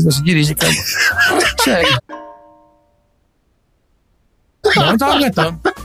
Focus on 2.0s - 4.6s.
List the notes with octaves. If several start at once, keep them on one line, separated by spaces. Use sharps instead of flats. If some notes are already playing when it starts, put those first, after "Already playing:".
D#4 D5 E5 F5 A#5 C6